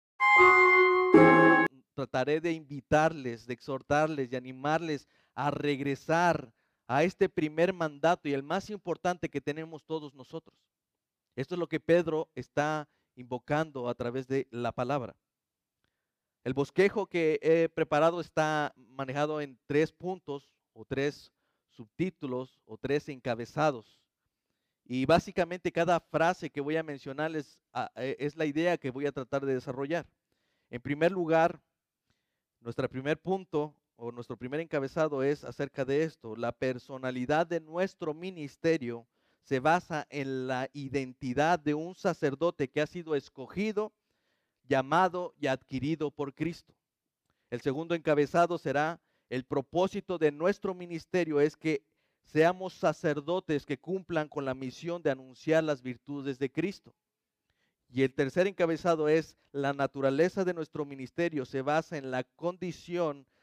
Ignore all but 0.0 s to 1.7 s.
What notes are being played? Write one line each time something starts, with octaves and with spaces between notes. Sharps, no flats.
G#5 C6
F#4 D#6
E3 C4 C#5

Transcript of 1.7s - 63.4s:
trataré de invitarles, de exhortarles y animarles a regresar a este primer mandato y el más importante que tenemos todos nosotros. Esto es lo que Pedro está invocando a través de la palabra. El bosquejo que he preparado está manejado en tres puntos o tres subtítulos o tres encabezados. Y básicamente cada frase que voy a mencionarles ah, eh, es la idea que voy a tratar de desarrollar. En primer lugar, nuestro primer punto o nuestro primer encabezado es acerca de esto. La personalidad de nuestro ministerio se basa en la identidad de un sacerdote que ha sido escogido, llamado y adquirido por Cristo. El segundo encabezado será el propósito de nuestro ministerio es que seamos sacerdotes que cumplan con la misión de anunciar las virtudes de Cristo. Y el tercer encabezado es la naturaleza de nuestro ministerio se basa en la condición